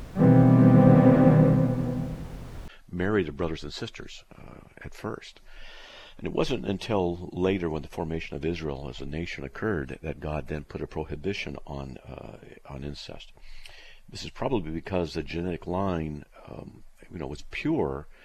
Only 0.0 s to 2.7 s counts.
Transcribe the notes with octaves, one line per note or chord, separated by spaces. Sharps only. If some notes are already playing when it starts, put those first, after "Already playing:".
B2 D#3 E3 G3 B3 C4